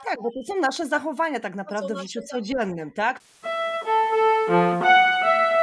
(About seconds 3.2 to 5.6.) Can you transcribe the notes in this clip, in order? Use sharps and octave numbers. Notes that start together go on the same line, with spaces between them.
E5
A4
A4
F3
F#5
E5